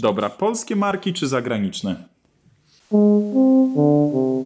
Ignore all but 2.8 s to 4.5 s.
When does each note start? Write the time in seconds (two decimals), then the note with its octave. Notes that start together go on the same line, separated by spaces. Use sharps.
2.92 G#3
3.34 C4
3.76 D3
4.13 C3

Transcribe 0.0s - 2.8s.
Dobra, polskie marki czy zagraniczne?